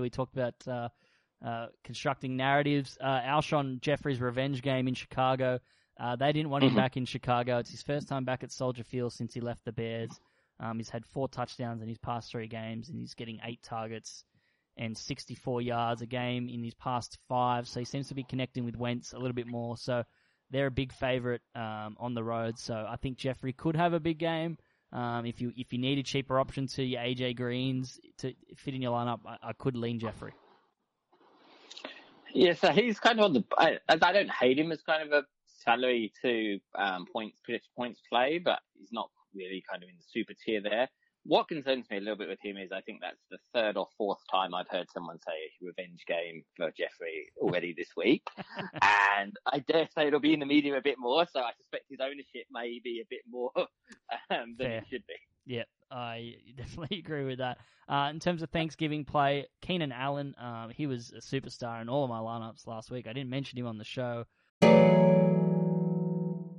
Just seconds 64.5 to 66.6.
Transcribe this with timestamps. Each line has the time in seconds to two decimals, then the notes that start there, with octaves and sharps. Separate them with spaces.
64.62 E3 F#3 A3 G#4 C#5 D5